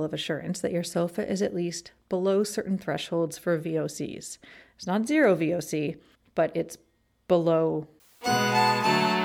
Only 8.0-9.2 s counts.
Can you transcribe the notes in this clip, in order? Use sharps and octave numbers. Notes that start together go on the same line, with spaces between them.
B2 G#3 B3 F#5
A5
D3 F#3 A3 A5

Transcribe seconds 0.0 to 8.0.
of assurance that your sofa is at least below certain thresholds for VOCs. It's not zero VOC, but it's below